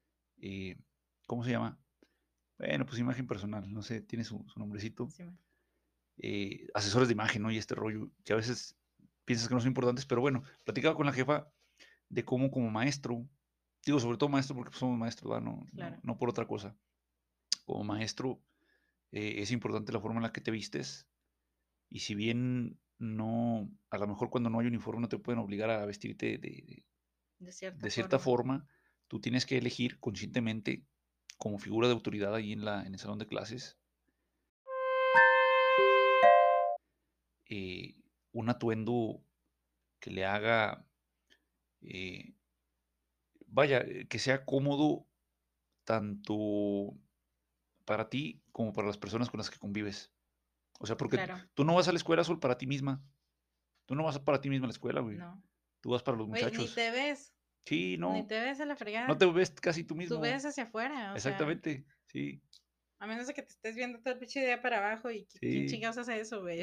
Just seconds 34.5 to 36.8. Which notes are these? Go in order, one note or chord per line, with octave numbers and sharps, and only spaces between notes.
C5
A#5 G6 A6
G4
D5 F5